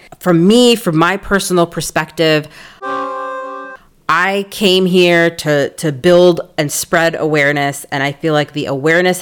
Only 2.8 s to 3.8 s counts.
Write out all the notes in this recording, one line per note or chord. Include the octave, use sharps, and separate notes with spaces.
C#4 G4 C5
C#4 G4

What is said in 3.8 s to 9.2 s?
I came here to to build and spread awareness and I feel like the awareness